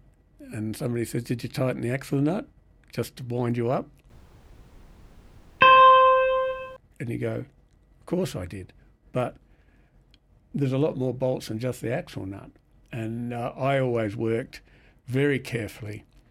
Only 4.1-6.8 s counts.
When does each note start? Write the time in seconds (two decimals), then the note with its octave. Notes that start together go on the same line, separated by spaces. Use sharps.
5.62 C5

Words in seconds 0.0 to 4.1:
and somebody says, "Did you tighten the axle nut?" Just to wind you up,